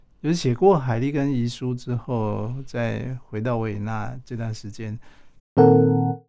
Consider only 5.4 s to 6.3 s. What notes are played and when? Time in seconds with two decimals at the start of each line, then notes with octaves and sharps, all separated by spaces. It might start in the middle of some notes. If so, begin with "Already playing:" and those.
5.57 A#2 D#3 C4 A4 A#4 F#5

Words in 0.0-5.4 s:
就是写过《海利根遗书》之后，再回到维也纳这段时间，